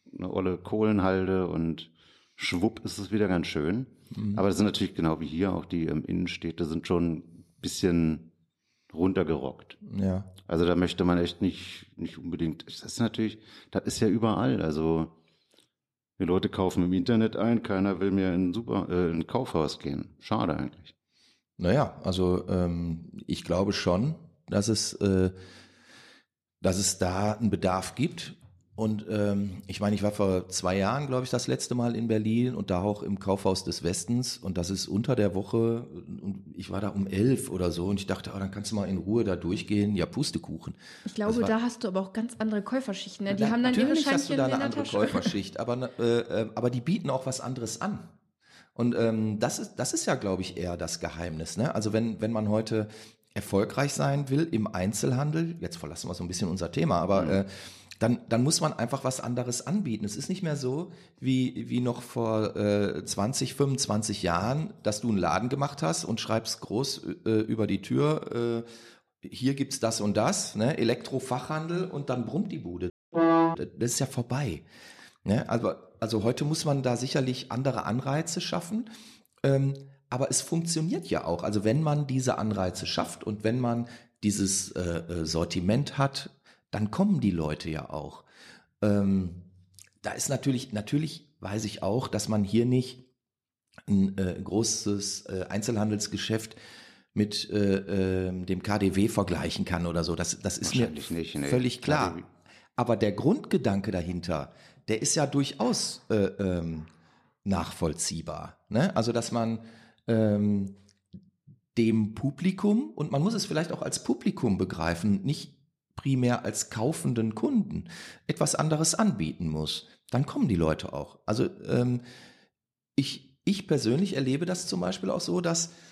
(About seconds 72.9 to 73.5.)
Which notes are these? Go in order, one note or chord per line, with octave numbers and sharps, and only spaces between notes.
E3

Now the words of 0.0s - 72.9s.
eine olle Kohlenhalde und schwupp ist es wieder ganz schön. Aber das sind natürlich genau wie hier auch die ähm, Innenstädte sind schon ein bisschen runtergerockt. Ja. Also da möchte man echt nicht, nicht unbedingt, das ist natürlich, das ist ja überall. Also die Leute kaufen im Internet ein, keiner will mehr in ein, Super, äh, in ein Kaufhaus gehen. Schade eigentlich. Naja, also ähm, ich glaube schon, dass es, äh, dass es da einen Bedarf gibt. Und ähm, ich meine, ich war vor zwei Jahren, glaube ich, das letzte Mal in Berlin und da auch im Kaufhaus des Westens. Und das ist unter der Woche. Und ich war da um elf oder so und ich dachte, oh, dann kannst du mal in Ruhe da durchgehen. Ja, Pustekuchen. Ich glaube, war- da hast du aber auch ganz andere Käuferschichten. Ne? Die Na, haben dann ihre natürlich hast du da in eine der andere Tasche. Käuferschicht, aber äh, äh, aber die bieten auch was anderes an. Und ähm, das ist das ist ja, glaube ich, eher das Geheimnis. Ne? Also wenn wenn man heute erfolgreich sein will im Einzelhandel, jetzt verlassen wir so ein bisschen unser Thema, aber äh, dann, dann muss man einfach was anderes anbieten. Es ist nicht mehr so wie, wie noch vor äh, 20, 25 Jahren, dass du einen Laden gemacht hast und schreibst groß äh, über die Tür, äh, hier gibt's das und das, ne? Elektrofachhandel und dann brummt die Bude.